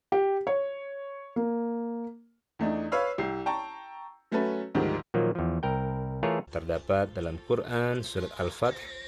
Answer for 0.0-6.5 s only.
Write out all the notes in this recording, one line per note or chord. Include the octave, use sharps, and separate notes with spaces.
G4
C#5
A#3
E2 A3 D4 D#4
B4 C#5 F5 E6
C2 G4 C7
G5 A5 A#5 C#6
F#3 A3 C#4 F#4 A4 B4
D2 G#2 D#3 F3 G3
A#2 D#3 F3 F#3 A#3
E2 F3
C2 A#4 G5
E3 A3 F4 G#4 A#4 C#5